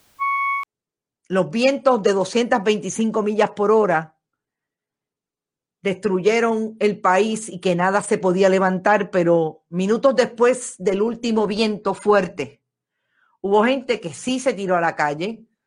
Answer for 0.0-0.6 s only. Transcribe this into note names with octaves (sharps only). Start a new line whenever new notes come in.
C#6